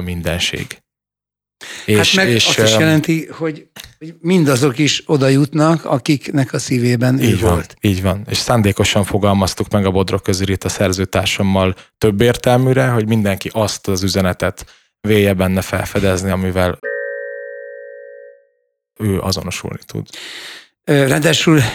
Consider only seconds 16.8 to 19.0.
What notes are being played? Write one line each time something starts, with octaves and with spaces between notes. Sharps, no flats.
A4 B4 C#5 G6 A6 A#6